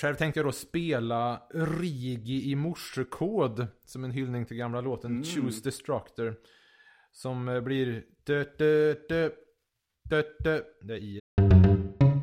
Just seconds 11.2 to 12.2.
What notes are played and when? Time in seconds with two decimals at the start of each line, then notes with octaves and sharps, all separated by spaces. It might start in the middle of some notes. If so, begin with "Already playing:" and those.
11.38 G2
11.51 F#2
11.64 G2
12.01 C#3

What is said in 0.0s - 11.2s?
själv tänkte jag då spela Rigi i morsekod som en hyllning till gamla låten Choose Destructor. Som eh, blir dö, dö, dö, dö, dö. Det är i